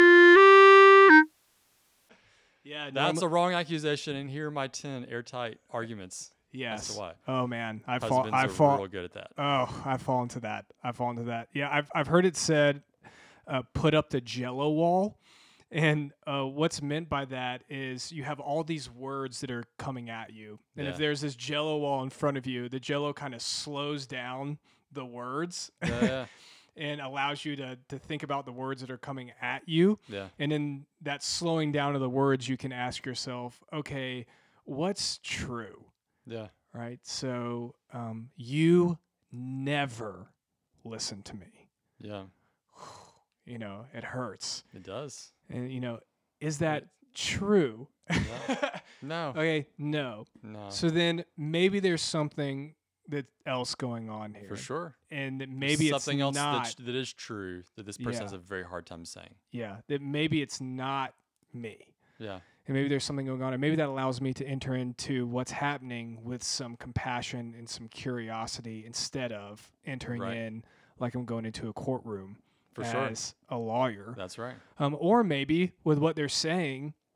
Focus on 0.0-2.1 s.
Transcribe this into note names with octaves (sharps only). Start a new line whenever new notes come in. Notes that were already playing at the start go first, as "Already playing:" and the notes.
Already playing: F4
G4
D#4